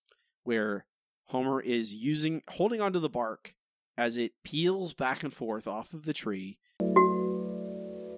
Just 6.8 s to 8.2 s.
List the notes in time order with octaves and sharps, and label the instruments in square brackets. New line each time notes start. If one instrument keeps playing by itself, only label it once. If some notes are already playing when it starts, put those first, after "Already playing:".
Already playing: [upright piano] F#3 A3 E4 B4 D5
[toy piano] F#4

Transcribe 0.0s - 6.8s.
where Homer is using holding onto the bark as it peels back and forth off of the tree